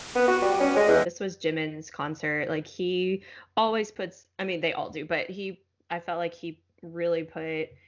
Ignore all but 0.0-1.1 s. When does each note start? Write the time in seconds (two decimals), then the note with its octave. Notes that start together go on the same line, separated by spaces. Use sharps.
0.15 B3
0.28 F#4
0.42 G3
0.60 C#4
0.76 G#3
0.88 E2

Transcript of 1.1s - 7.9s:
this was Jimin's concert. Like he always puts I mean they all do, but he I felt like he really put